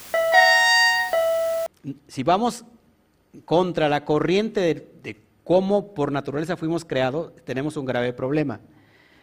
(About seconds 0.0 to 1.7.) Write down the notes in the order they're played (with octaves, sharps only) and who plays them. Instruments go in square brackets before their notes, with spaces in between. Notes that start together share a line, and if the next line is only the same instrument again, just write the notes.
[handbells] E5
[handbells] F#5 [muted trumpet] A#5
[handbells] E5